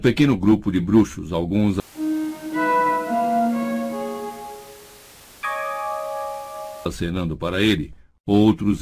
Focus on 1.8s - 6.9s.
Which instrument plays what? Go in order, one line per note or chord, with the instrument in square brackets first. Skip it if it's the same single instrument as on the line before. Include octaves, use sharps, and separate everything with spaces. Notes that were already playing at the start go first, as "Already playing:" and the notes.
[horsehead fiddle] D#4
B4 E5
A#3 F5
C#5
G#4
[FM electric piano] C#5 D#5 G#5 D6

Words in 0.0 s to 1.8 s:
pequeno grupo de bruxos, alguns